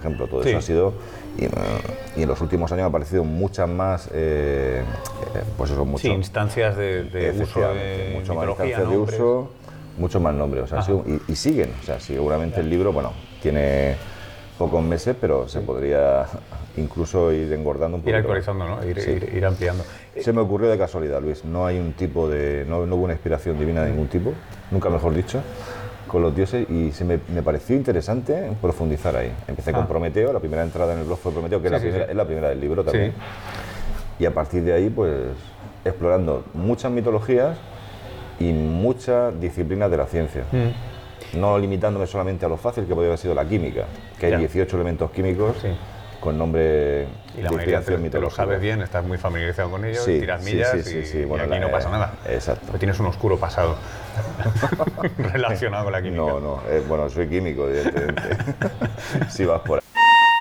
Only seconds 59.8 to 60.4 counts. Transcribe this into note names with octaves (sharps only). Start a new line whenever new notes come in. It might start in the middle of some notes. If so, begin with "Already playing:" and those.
A#5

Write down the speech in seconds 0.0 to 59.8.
ejemplo, todo Sí. eso ha sido. Y, y en los últimos años han aparecido muchas más, eh, eh, pues eso, mucho, Sí, instancias de, de uso de mucho más instancias de uso, muchos más nombres. O sea, ha sido- y, y siguen. O sea, seguramente el libro, bueno, tiene pocos meses, pero se podría incluso ir engordando un poco. Ir actualizando, ¿no? Ir, Sí. ir- ir ampliando. Se me ocurrió de casualidad, Luis. No hay un tipo de. No, no hubo una inspiración divina de ningún tipo, nunca mejor dicho, con los dioses y se me, me pareció interesante profundizar ahí. Empecé con Ah. Prometeo, la primera entrada en el blog fue Prometeo, que Sí, es, sí, la primera, sí. es la primera del libro también. Y a partir de ahí, pues, explorando muchas mitologías y muchas disciplinas de la ciencia. Mm. No limitándome solamente a lo fácil que podría haber sido la química, que hay Ya. 18 elementos químicos Sí. con nombre Y la de inspiración te lo mitológica. sabes bien, estás muy familiarizado con ellos, Sí, tiras millas sí, y, sí. y Bueno, aquí la- no pasa nada. exacto. Pero tienes un oscuro pasado relacionado con la química. No, no, eh, bueno, soy químico, evidentemente. si vas por